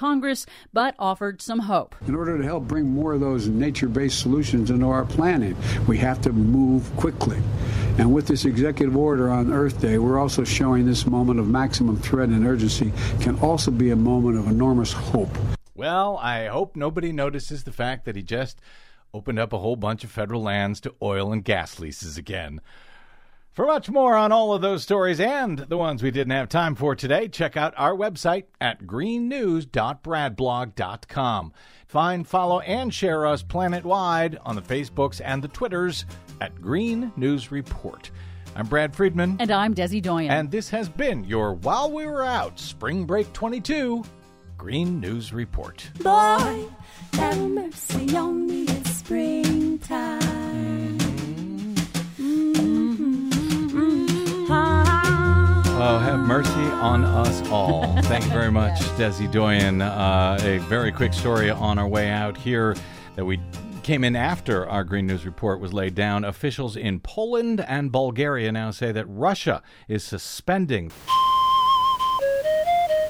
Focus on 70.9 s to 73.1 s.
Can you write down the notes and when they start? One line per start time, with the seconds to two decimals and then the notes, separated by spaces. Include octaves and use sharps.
71.09 C6
71.99 C6
72.20 C#5
72.43 D#5
72.65 F5
72.88 D#5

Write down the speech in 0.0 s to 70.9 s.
Congress, but offered some hope. In order to help bring more of those nature based solutions into our planet. we have to move quickly. And with this executive order on Earth Day, we're also showing this moment of maximum threat and urgency can also be a moment of enormous hope. Well, I hope nobody notices the fact that he just opened up a whole bunch of federal lands to oil and gas leases again. For much more on all of those stories and the ones we didn't have time for today, check out our website at greennews.bradblog.com. Find, follow, and share us planet-wide on the Facebooks and the Twitters at Green News Report. I'm Brad Friedman. And I'm Desi Doyen. And this has been your While We Were Out Spring Break 22 Green News Report. Boy, have mercy on me, it's springtime. Oh, have mercy on us all. Thank you very much, Desi Doyen. Uh, a very quick story on our way out here that we came in after our Green News report was laid down. Officials in Poland and Bulgaria now say that Russia is suspending